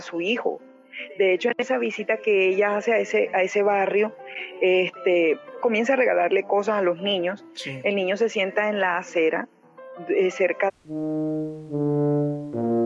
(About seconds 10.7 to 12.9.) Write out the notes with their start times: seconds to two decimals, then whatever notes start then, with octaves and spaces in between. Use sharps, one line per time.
10.87 D#3
11.70 D3
12.53 A#2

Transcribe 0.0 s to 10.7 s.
su hijo. De hecho, en esa visita que ella hace a ese, a ese barrio, este, comienza a regalarle cosas a los niños. Sí. El niño se sienta en la acera eh, cerca